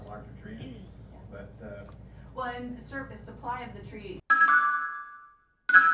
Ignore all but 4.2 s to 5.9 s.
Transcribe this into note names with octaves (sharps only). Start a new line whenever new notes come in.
E6 G#6
G#6
D6 F#6
F#6
E6 G#6